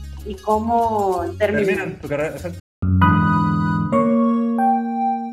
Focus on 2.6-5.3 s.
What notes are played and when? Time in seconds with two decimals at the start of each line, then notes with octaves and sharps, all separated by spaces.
2.82 F#2
3.02 E2 G#2 D3 B5 D#6 F#6
3.92 A#3 C#5 C#6
4.58 G5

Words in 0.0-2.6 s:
y cómo terminan. Terminan tu carrera. exacto.